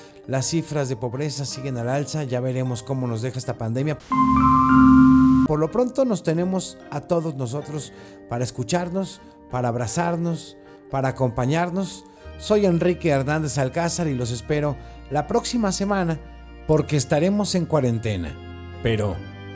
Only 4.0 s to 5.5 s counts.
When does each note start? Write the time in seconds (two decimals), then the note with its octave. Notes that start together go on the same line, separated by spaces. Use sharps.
4.11 D3 A3 C4 C6
4.36 D6
4.40 E6
4.69 D3 A3 C4 F6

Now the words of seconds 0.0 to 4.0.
las cifras de pobreza siguen al alza, ya veremos cómo nos deja esta pandemia.